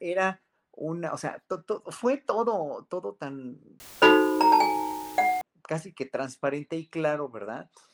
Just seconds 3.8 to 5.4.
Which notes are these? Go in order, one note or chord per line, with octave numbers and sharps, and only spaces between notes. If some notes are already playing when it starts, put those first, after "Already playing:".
D#4 F#4 A4 C5 B5
A#5
A5
G#5
F#5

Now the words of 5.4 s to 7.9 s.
casi que transparente y claro, ¿verdad?